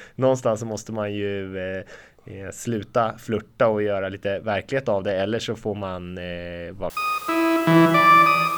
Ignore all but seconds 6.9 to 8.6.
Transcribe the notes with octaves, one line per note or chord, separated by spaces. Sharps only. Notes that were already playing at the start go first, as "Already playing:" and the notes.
D#6
E4
E3
D5
D#6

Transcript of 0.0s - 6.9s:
någonstans så måste man ju eh, eh, sluta flirta och göra lite verklighet av det eller så får man eh, vara